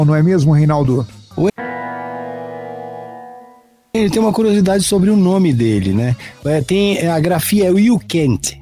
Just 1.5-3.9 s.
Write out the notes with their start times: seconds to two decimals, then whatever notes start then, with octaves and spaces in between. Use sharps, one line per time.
1.58 A#2 E3 A#3 B3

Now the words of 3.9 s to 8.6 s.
Enio tem uma curiosidade sobre o nome dele, né? É, tem a grafia é Will Kent,